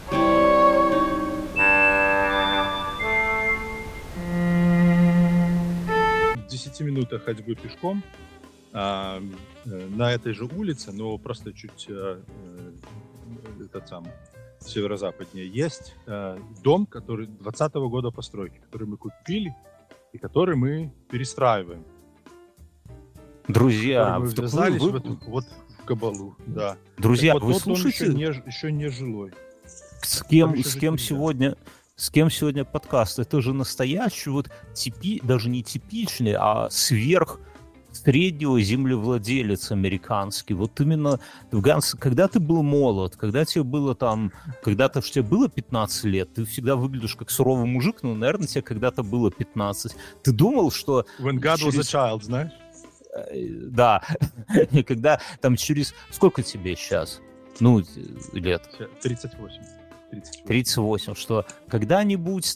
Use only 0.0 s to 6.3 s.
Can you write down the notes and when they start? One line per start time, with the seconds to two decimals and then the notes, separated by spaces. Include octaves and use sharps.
0.12 G3 C4 E4 C#5
0.92 D#4
1.56 G2 E7
2.28 D6
2.99 A3 C7
4.15 F3
5.89 A4